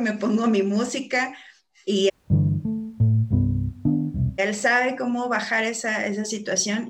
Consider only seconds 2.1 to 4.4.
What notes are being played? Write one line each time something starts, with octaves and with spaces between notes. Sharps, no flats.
G2 D3 E3
A3
A2
C2 G2 B3
D#3 B3 D4
E1 C2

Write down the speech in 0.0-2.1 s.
me pongo mi música, y